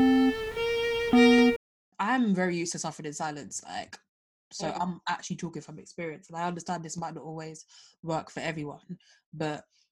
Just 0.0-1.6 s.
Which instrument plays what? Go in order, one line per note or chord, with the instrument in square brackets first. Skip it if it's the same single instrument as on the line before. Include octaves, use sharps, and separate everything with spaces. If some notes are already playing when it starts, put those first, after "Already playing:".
Already playing: [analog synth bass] C4 [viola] A4
[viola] A#4
[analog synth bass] B3 [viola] A#4